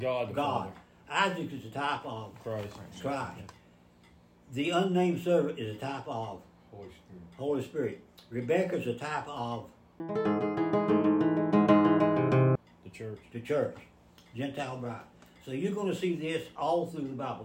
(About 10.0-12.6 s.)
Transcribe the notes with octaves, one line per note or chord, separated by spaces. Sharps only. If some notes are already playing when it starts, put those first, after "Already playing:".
Already playing: E3
G#3
A4
G#2 G#4
G#2 G#4
E3 G#4
G#3 G#4
G#2 A3
G#2
E3
G#3
G#2 G#3
G#2 G#3
E3
G#3
C3
C3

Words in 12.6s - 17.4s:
The church. the church, Gentile bride. So you're going to see this all through the Bible.